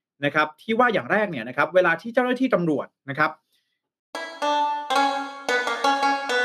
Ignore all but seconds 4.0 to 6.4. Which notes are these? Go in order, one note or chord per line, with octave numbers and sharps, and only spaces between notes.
E4
D4
C4
C#4
B3
A#3
C#4
C#4
B3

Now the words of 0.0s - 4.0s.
นะครับ ที่ว่าอย่างแรกเนี่ยนะครับ เวลาที่เจ้าหน้าที่ตำรวจนะครับ